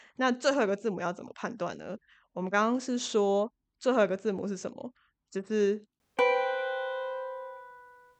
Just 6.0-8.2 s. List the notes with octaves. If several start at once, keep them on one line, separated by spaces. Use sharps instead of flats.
B4 C5 G5